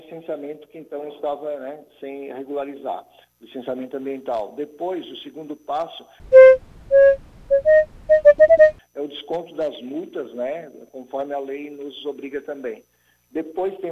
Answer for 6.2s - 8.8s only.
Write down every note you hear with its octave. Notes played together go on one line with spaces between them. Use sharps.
C5
C#5
C#5
D#5
D#5
D5
D#5
E5
D#5